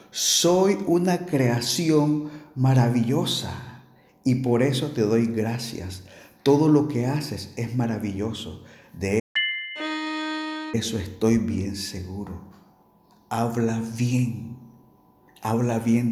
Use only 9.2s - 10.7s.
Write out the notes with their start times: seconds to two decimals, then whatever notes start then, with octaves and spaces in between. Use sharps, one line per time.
9.35 A6 C7 F#7
9.77 D#4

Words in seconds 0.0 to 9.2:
Soy una creación maravillosa y por eso te doy gracias. Todo lo que haces es maravilloso. De